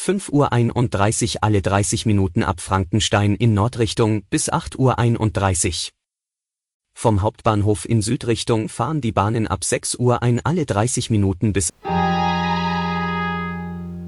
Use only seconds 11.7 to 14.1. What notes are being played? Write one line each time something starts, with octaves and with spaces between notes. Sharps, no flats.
F2 G4 G#4 G#5 A#5 B5